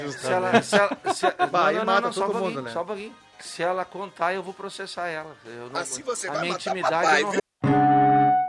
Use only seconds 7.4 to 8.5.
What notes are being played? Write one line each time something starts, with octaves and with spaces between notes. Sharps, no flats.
C#3 G#3 D4 F#5